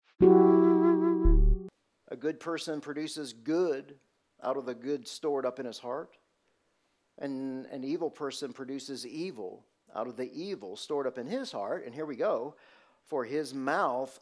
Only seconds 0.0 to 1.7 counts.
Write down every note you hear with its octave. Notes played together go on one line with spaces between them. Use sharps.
F#3 E4 F#4 G4
D1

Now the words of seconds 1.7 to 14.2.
a good person produces good out of the good stored up in his heart, and an evil person produces evil out of the evil stored up in his heart. And here we go for his mouth